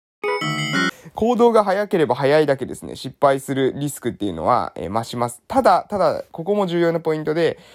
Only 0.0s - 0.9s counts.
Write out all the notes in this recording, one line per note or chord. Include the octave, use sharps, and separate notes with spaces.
G#4 B4 C#7
D2 D#3 E6 B6 F#7
C7 F#7
F3 G3 C#4 F6 F#6 A#6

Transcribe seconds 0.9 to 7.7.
行動が早ければ早いだけですね、失敗するリスクっていうのは、えー、増します。ただ、ただ、ここも重要なポイントで、